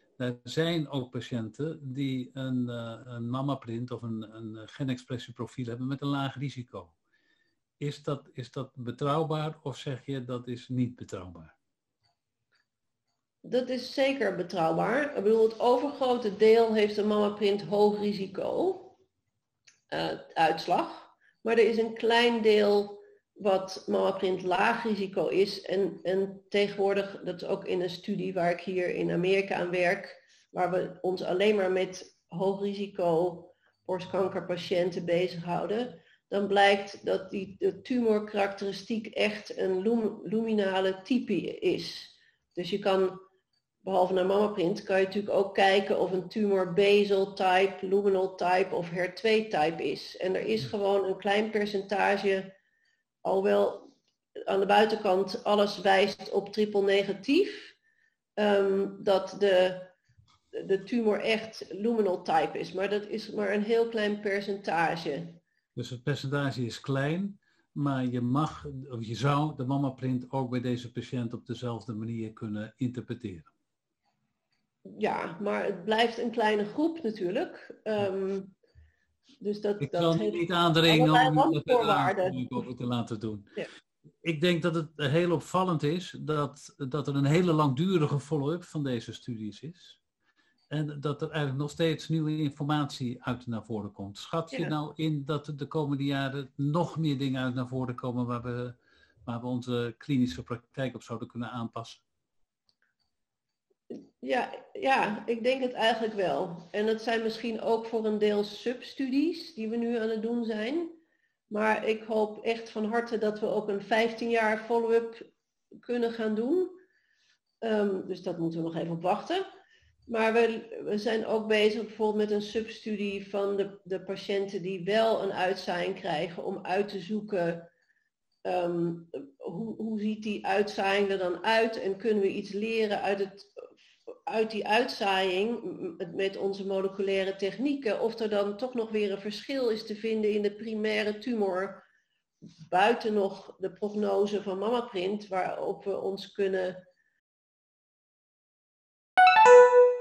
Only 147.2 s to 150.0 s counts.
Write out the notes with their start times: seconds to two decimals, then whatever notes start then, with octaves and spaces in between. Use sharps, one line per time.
149.17 F#5
149.27 E6
149.36 A5
149.46 B4